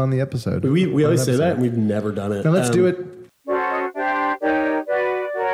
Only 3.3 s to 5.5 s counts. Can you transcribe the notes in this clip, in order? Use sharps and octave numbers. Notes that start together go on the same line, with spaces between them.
C#4 F#4 A4 C5 D5
D#5
D4 G4 C5 E5
D#4 G4 A#4 C#5 D5
D5
F#4 B4 D5
F#4 A#4 C#5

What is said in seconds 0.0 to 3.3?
on the episode. We, we always say that, and we've never done it. Now let's Um, do it.